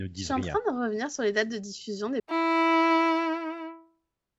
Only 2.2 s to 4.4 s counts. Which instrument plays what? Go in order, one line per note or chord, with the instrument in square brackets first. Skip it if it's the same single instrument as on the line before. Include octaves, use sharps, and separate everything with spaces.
[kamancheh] E4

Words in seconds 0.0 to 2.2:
ne je disent suis en rien. train de revenir sur les dates de diffusion des